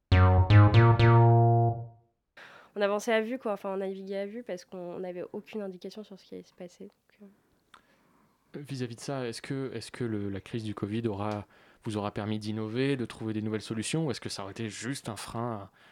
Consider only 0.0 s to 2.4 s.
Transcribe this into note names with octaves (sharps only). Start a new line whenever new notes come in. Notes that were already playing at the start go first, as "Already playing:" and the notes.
F#2
G#2
A#2
A#2